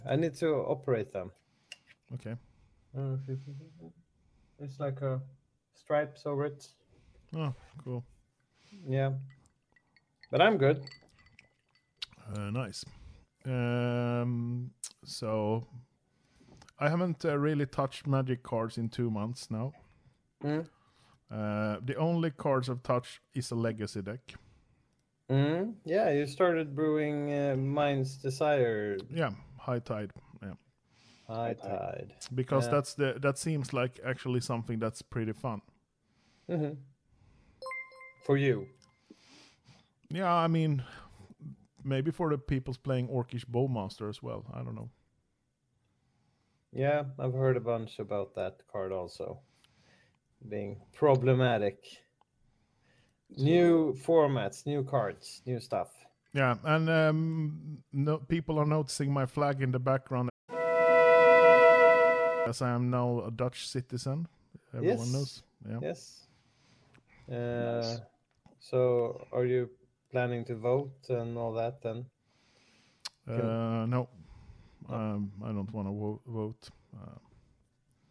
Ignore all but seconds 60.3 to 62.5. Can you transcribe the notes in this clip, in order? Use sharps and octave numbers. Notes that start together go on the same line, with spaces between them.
B4 E5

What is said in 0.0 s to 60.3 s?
I need to operate them. Okay. Uh, It's like a stripes over it. Oh, cool. Yeah. But I'm good. Uh, nice. Um, so I haven't uh, really touched magic cards in two months now. Mm. Uh, the only cards I've touched is a legacy deck. Mm. Yeah, you started brewing uh, Mind's Desire Yeah, high tide. Yeah, High Tide. because Yeah. that's the that seems like actually something that's pretty fun. hmm For you. Yeah, I mean, maybe for the people's playing Orcish Bowmaster as well. I don't know. Yeah, I've heard a bunch about that card also. Being problematic. New formats, new cards, new stuff. Yeah, and um, no, people are noticing my flag in the background